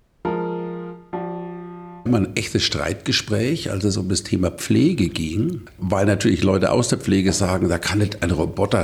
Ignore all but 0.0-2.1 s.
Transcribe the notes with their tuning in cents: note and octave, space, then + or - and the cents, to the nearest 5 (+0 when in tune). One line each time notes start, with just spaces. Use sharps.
F3 +0 G#3 +0 A#4 -15
F3 +5 G4 -45 D5 +0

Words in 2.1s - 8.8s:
einmal ein echtes Streitgespräch, als es um das Thema Pflege ging, weil natürlich Leute aus der Pflege sagen, da kann nicht ein Roboter